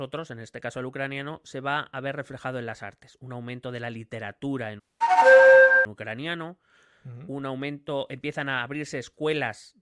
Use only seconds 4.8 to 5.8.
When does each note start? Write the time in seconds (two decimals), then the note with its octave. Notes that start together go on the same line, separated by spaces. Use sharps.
5.01 A#5
5.09 F#5
5.17 A#5
5.24 C5